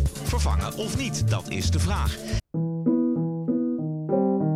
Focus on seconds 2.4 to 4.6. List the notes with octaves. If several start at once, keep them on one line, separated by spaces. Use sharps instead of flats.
E3
B3 E4
E3
B3 E4
D#3
G3 C4
D#3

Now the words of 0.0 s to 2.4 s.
Vervangen of niet, dat is de vraag.